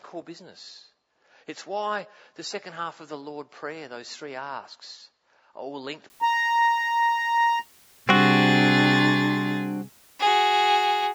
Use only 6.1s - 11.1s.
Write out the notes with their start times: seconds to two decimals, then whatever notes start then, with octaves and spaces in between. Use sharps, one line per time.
6.22 A#5
8.09 C3 G3 C4 D4 F#4 G#4 A6
10.20 F#4 G#4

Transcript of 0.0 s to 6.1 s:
core business. It's why the second half of the Lord Prayer, those three asks, are all linked